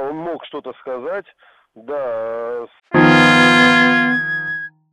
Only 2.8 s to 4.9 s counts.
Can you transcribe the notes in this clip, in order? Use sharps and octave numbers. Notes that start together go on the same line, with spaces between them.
D#3 F3 B3 F4 G#6